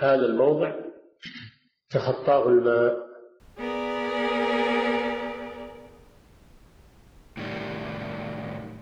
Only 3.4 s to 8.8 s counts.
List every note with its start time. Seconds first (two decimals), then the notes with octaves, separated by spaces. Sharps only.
3.58 B3 G#4 A#4 D5
7.37 A2 D#3 G3